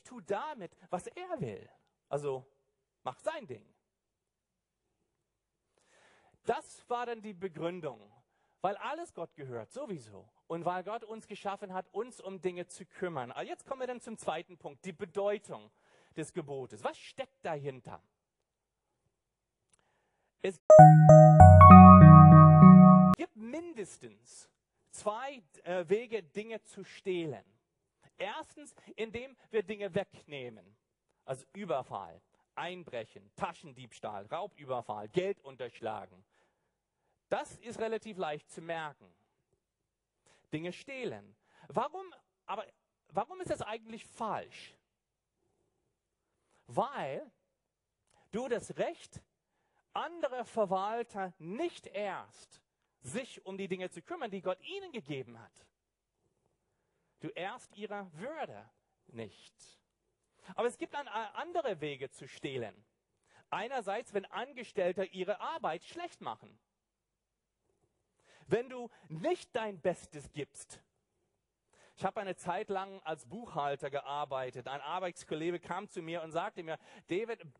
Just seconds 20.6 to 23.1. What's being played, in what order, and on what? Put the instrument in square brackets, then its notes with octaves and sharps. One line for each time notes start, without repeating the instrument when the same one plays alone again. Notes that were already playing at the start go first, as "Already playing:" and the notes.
[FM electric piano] D#5
D#3 F#5
D#3 D#5
F#2 F#5
C#6
F#3 D#6
D#3
D#3
F#3